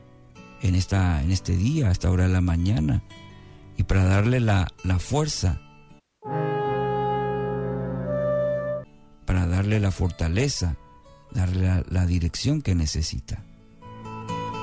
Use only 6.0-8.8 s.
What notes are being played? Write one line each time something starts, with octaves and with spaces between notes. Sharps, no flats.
C3 D#3 G#4
B1 C3
D5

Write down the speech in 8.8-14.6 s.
para darle la fortaleza, darle la, dirección que necesita.